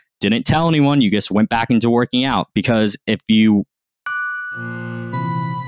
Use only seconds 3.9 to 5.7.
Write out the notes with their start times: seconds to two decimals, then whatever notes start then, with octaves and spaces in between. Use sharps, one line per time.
4.06 D6 F#6
4.53 A#2 F3
5.13 C3 E3 B5